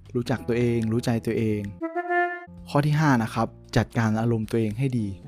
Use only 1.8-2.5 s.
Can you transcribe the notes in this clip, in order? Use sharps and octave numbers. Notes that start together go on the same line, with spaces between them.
E4
F4
F4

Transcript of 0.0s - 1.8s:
รู้จักตัวเอง รู้ใจตัวเอง